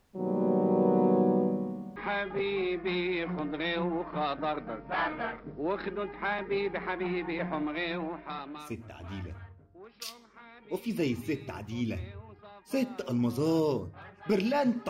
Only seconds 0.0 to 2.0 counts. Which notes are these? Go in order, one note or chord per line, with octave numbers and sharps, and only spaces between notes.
B2 D#3 F#3 G3 A#3 B3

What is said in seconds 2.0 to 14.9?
حبيبي خضري وخضردر وخدود حبيبي حبيبي حمري وحمر. ست عديلة. وفي زي الست عديلة. ست المظات برلانت